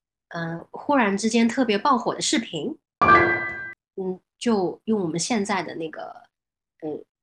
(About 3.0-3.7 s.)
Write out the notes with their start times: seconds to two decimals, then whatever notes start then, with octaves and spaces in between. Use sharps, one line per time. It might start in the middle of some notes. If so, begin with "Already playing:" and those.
3.02 D6
3.08 G6
3.15 B6